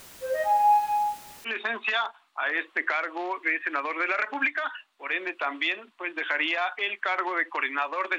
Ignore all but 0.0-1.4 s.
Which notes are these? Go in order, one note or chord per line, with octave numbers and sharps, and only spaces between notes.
C5
D#5
G#5
G#5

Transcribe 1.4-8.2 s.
licencia a este cargo de senador de la República, por ende también pues dejaría el cargo de coordinador de